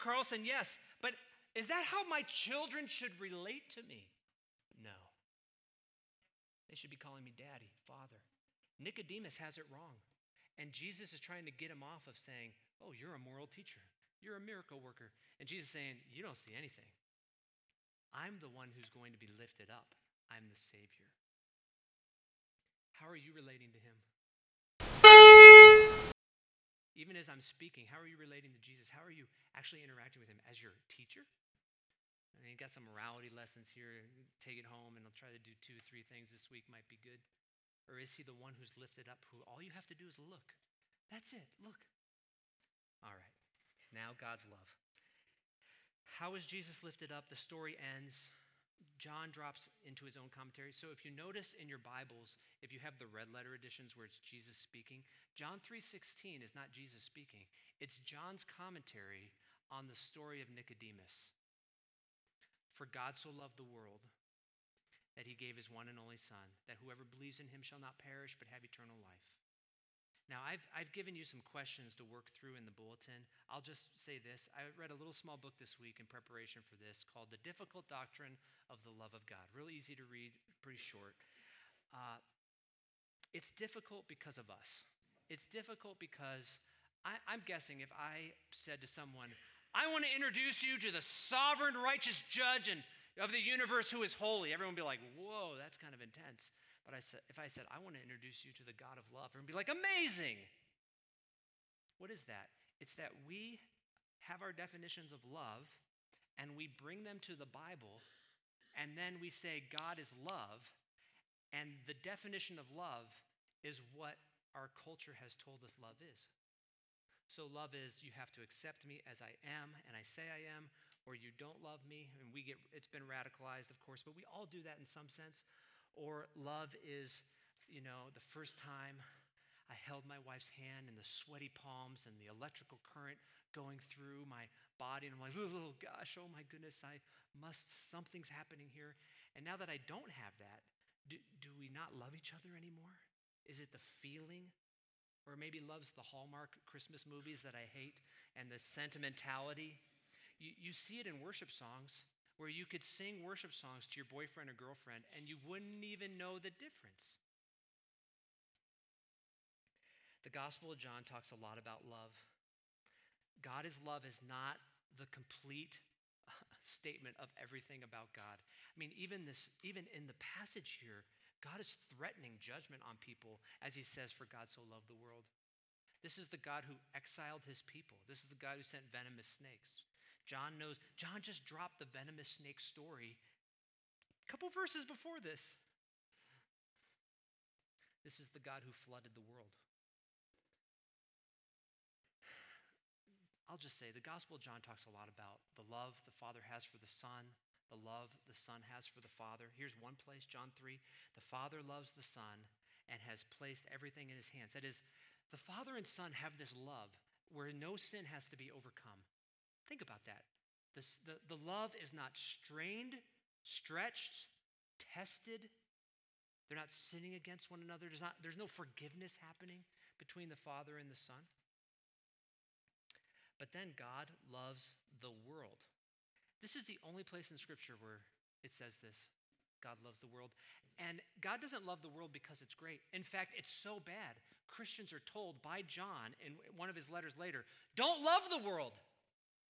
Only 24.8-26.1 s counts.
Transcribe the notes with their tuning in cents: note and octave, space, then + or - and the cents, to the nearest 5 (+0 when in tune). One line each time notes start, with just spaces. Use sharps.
A4 -40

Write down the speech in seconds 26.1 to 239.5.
Even as I'm speaking, how are you relating to Jesus? How are you actually interacting with Him as your teacher? And you got some morality lessons here. Take it home, and I'll try to do two, three things this week. Might be good. Or is He the one who's lifted up? Who all you have to do is look. That's it. Look. All right. Now God's love. How is Jesus lifted up? The story ends. John drops into his own commentary. So if you notice in your Bibles, if you have the red letter editions where it's Jesus speaking, John 3:16 is not Jesus speaking. It's John's commentary on the story of Nicodemus. For God so loved the world that he gave his one and only son, that whoever believes in him shall not perish but have eternal life. Now, I've, I've given you some questions to work through in the bulletin. I'll just say this. I read a little small book this week in preparation for this called The Difficult Doctrine of the Love of God. Really easy to read, pretty short. Uh, it's difficult because of us. It's difficult because I, I'm guessing if I said to someone, I want to introduce you to the sovereign, righteous judge and of the universe who is holy, everyone would be like, whoa, that's kind of intense. But I said, if I said, I want to introduce you to the God of love, and be like, amazing. What is that? It's that we have our definitions of love and we bring them to the Bible, and then we say, God is love, and the definition of love is what our culture has told us love is. So, love is you have to accept me as I am, and I say I am, or you don't love me, and we get it's been radicalized, of course, but we all do that in some sense. Or love is, you know, the first time I held my wife's hand and the sweaty palms and the electrical current going through my body. And I'm like, oh gosh, oh my goodness, I must, something's happening here. And now that I don't have that, do, do we not love each other anymore? Is it the feeling? Or maybe love's the Hallmark Christmas movies that I hate and the sentimentality. You, you see it in worship songs where you could sing worship songs to your boyfriend or girlfriend and you wouldn't even know the difference. The Gospel of John talks a lot about love. God is love is not the complete statement of everything about God. I mean, even this, even in the passage here, God is threatening judgment on people as he says, For God so loved the world. This is the God who exiled his people. This is the God who sent venomous snakes. John knows, John just dropped the venomous snake story a couple verses before this. This is the God who flooded the world. I'll just say the Gospel of John talks a lot about the love the Father has for the Son, the love the Son has for the Father. Here's one place, John 3. The Father loves the Son and has placed everything in his hands. That is, the Father and Son have this love where no sin has to be overcome. Think about that. The, the love is not strained, stretched, tested. They're not sinning against one another. There's, not, there's no forgiveness happening between the Father and the Son. But then God loves the world. This is the only place in Scripture where it says this God loves the world. And God doesn't love the world because it's great. In fact, it's so bad. Christians are told by John in one of his letters later don't love the world.